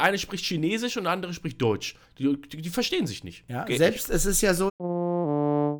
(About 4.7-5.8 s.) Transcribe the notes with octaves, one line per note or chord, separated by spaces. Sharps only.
F3
D3